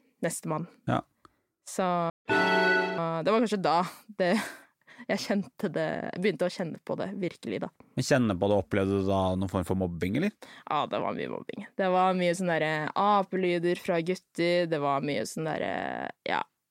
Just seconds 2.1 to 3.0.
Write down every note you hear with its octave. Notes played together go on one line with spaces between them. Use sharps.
F#3 C#4 D#4 G4 A4 E5 A5 F#6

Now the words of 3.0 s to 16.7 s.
det var kanskje da det jeg kjente det Begynte å kjenne på det virkelig, da. Men kjenne på det, opplevde du da noen form for mobbing, eller? Ja, det var mye mobbing. Det var mye sånn derre apelyder fra gutter, det var mye sånn derre ja,